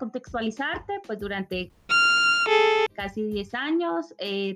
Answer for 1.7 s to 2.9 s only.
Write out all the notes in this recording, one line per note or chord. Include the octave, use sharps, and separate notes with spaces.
F6
G#4 A4